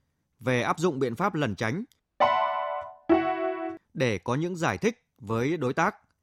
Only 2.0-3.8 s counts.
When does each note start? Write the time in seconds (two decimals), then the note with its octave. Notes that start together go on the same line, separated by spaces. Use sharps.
2.20 D5 E5 F#5 A5 B5 C6
3.09 E4 F#4 F#5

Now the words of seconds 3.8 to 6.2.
để có những giải thích với đối tác.